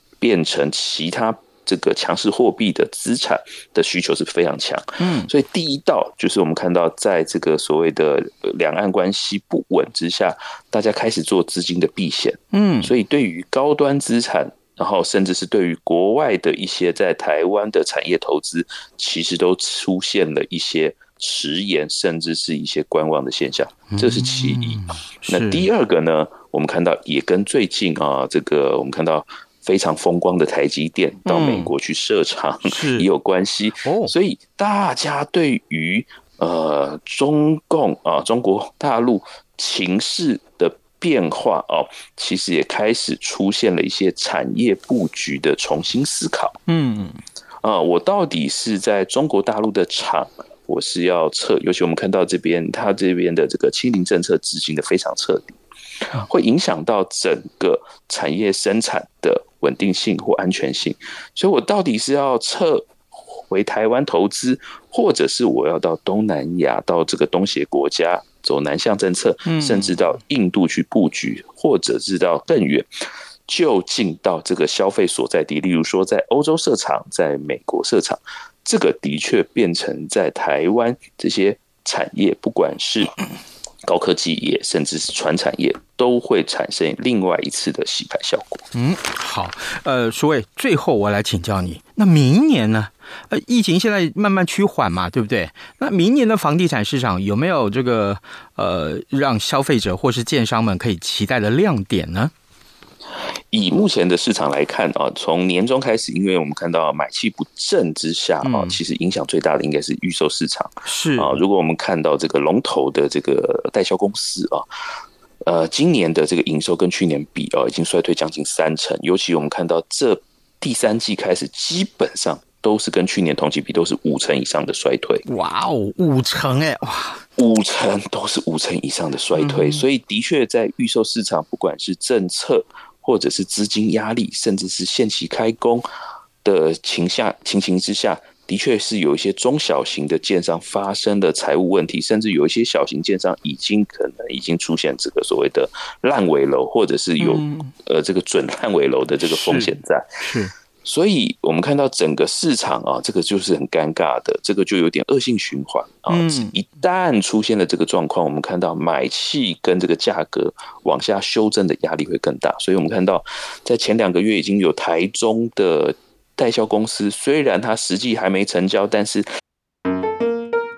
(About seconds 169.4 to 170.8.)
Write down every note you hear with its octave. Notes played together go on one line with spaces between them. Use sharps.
F#2
A4
A#3
A#4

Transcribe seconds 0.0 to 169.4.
变成其他。这个强势货币的资产的需求是非常强，嗯，所以第一道就是我们看到，在这个所谓的两岸关系不稳之下，大家开始做资金的避险，嗯，所以对于高端资产，然后甚至是对于国外的一些在台湾的产业投资，其实都出现了一些迟延，甚至是一些观望的现象，这是其一。那第二个呢，我们看到也跟最近啊，这个我们看到。非常风光的台积电到美国去设厂也有关系，哦。所以大家对于呃中共啊中国大陆情势的变化哦，其实也开始出现了一些产业布局的重新思考。嗯。啊，我到底是在中国大陆的厂，我是要撤，尤其我们看到这边他这边的这个清零政策执行的非常彻底，会影响到整个产业生产的稳定性或安全性，所以我到底是要撤回台湾投资，或者是我要到东南亚，到这个东协国家走南向政策，甚至到印度去布局，或者是到更远，就近到这个消费所在地，例如说在欧洲设厂，在美国设厂，这个的确变成在台湾这些产业，不管是。高科技业甚至是传产业都会产生另外一次的洗牌效果。嗯，好，呃，苏伟，最后我来请教你，那明年呢？呃，疫情现在慢慢趋缓嘛，对不对？那明年的房地产市场有没有这个呃，让消费者或是建商们可以期待的亮点呢？以目前的市场来看啊，从年中开始，因为我们看到买气不振之下啊，其实影响最大的应该是预售市场。是啊，如果我们看到这个龙头的这个代销公司啊，呃，今年的这个营收跟去年比啊，已经衰退将近三成。尤其我们看到这第三季开始，基本上都是跟去年同期比都是五成以上的衰退。哇哦，五成哎，哇，五成都是五成以上的衰退。所以的确在预售市场，不管是政策。或者是资金压力，甚至是限期开工的情下情形之下，的确是有一些中小型的建商发生的财务问题，甚至有一些小型建商已经可能已经出现这个所谓的烂尾楼，或者是有呃这个准烂尾楼的这个风险在。是。是所以，我们看到整个市场啊，这个就是很尴尬的，这个就有点恶性循环啊。一旦出现了这个状况，我们看到买气跟这个价格往下修正的压力会更大。所以我们看到，在前两个月已经有台中的代销公司，虽然它实际还没成交，但是